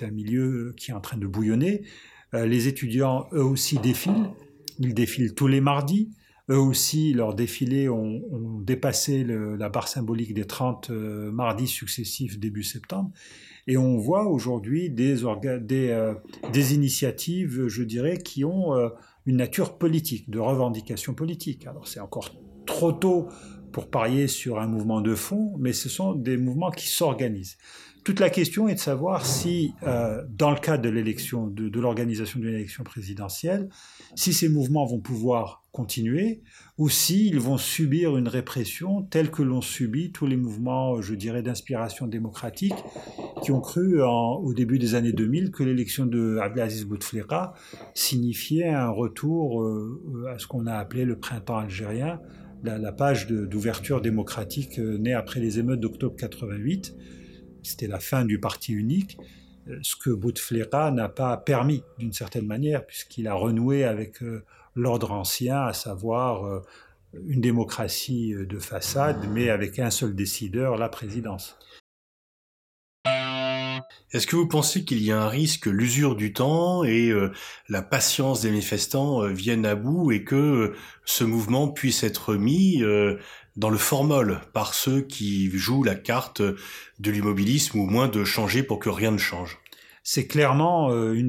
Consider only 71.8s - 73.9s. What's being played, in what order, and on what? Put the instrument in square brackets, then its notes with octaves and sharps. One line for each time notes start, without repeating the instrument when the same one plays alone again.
[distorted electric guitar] C3 [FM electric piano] E5